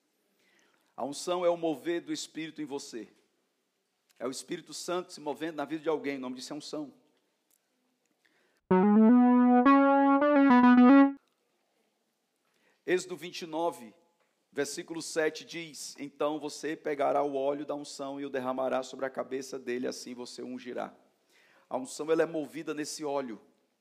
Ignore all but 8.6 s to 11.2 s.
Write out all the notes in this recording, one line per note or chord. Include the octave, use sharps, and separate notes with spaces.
F#3
G#3
A3
B3
C#4
D4
C#4
B3
B3
B3
C#4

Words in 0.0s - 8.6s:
A unção é o mover do Espírito em você. É o Espírito Santo se movendo na vida de alguém. O nome disso é unção.